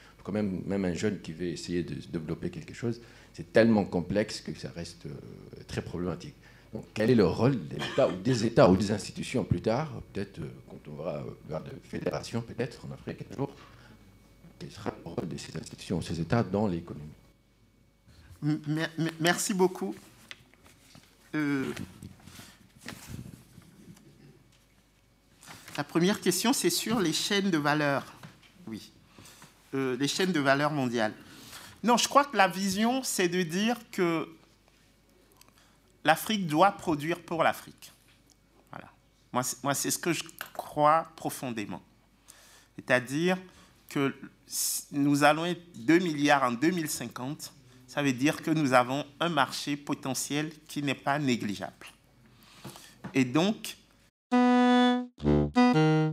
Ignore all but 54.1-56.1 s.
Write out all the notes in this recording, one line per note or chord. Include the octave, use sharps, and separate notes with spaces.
B3
D2
B3
D#3